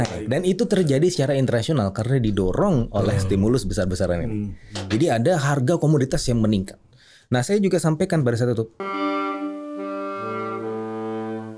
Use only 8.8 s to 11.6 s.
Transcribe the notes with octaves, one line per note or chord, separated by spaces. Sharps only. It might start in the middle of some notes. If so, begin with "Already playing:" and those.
Already playing: G3
D4
D4
G3
A2
A2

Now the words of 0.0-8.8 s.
naik. Dan itu terjadi secara internasional karena didorong oleh stimulus besar-besaran ini. Jadi ada harga komoditas yang meningkat. Nah, saya juga sampaikan pada saat itu,